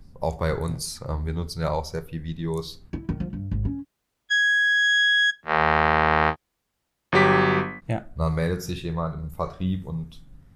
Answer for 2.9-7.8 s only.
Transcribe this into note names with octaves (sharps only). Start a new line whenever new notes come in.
E4
D#3
F3
G2
G#1
C#4
G#6
D#2
G1 F#3 G4 B6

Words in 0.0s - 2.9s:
auch bei uns. Ähm, wir nutzen ja auch sehr viel Videos.